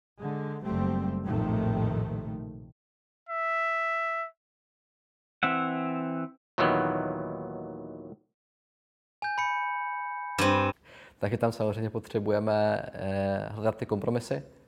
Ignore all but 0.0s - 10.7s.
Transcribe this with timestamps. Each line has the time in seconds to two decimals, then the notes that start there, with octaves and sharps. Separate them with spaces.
0.19 D3 G#3
0.64 F#1 G3 A3 C4
1.26 A#1 F2 A2 C3 D#3 A3
3.29 E5
5.43 E3 C4 E5 F#5
6.58 D#2 A#2 D#3 E3 F#3 B3
9.22 G#5 G6
9.38 B5 C#7
10.38 G2 C4 D#7 E7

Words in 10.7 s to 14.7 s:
Taky tam samozřejmě potřebujeme eh, hledat ty kompromisy,